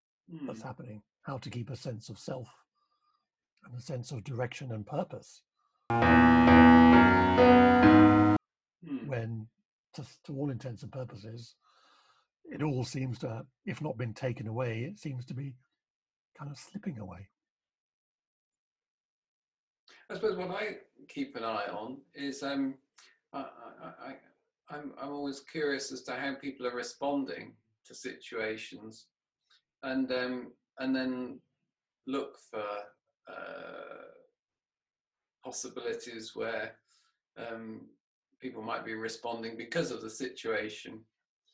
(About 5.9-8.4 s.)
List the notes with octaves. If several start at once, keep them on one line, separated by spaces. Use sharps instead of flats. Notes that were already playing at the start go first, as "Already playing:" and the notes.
Already playing: A#2
E2
E2
F#2
B3
G#2